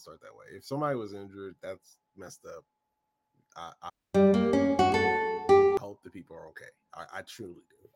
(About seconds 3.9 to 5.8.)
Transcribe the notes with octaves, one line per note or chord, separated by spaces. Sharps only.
G3
A#3
C#4
F#4
A4
G4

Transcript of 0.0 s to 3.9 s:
start that way. If somebody was injured, that's messed up. I, I